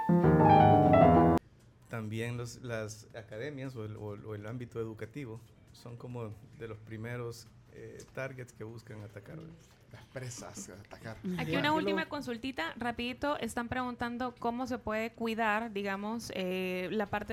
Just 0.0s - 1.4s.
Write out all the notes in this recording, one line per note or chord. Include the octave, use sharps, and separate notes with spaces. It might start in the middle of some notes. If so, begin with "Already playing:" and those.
Already playing: A5
F3
D#2
G#2 A5
G#5
G5
G#2 F#5
D3
F2
E5
E2 F5
E3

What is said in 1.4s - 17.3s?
también los, las academias o el, ámbito educativo. Son como de los primeros eh, targets que buscan atacar las presas atacar. Aquí una última consultita, rapidito, están preguntando cómo se puede cuidar, digamos, eh, la parte